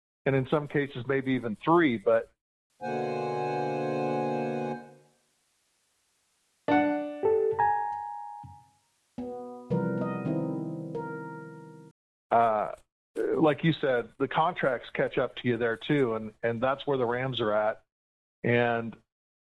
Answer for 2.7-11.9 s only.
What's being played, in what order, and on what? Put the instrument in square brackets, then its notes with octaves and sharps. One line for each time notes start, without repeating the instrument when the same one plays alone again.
[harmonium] B2 D3 A#3 C5 F#5 G#5
[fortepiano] D4 F#5
[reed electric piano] G4 A4
G#5 A#5
[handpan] B3
C3 E3 F3 G3 A#4 B4
B3 D#5
D#3 C4 D#4 E4
A#4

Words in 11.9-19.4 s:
uh, like you said, the contracts catch up to you there too, and and that's where the Rams are at, and